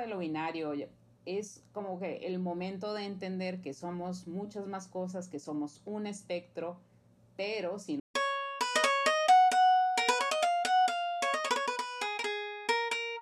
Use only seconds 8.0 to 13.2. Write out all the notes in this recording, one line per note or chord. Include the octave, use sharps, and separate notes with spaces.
C#5
B4
D#5
C#5
D#5
F#5
F#5
A#4
B4
C#5
D#5
F5
F#5
F5
C#5
D#5
C#5
B4
C#5
B4
B4
G#4
A#4
G#4
A#4
A#4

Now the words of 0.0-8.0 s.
de lo binario, es como que el momento de entender que somos muchas más cosas, que somos un espectro, pero sin